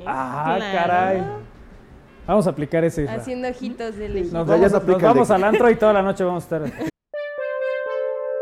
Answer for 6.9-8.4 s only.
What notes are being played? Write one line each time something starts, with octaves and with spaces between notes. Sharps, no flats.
D5
C5
C5
A4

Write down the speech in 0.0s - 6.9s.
Ah, claro. caray. Vamos a aplicar ese. Haciendo ojitos de lejos. Nos vamos, no nos vamos al antro y toda la noche vamos a estar